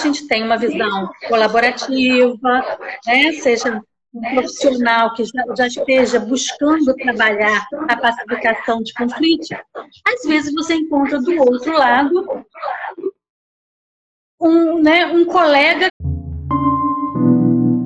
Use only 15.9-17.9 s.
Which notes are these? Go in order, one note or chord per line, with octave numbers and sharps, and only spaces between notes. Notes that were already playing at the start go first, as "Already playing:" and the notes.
E2 C#3
C#4 D4 C6
B2 E3 F#3 B3 D4 E4